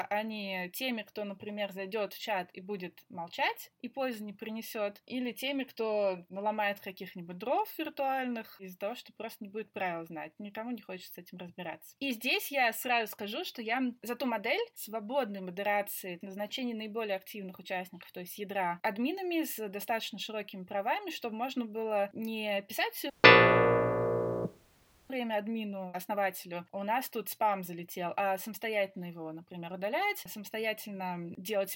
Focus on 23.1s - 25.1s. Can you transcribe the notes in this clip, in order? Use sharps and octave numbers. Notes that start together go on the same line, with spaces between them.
A#1 B2 D4 B4 C#5 A5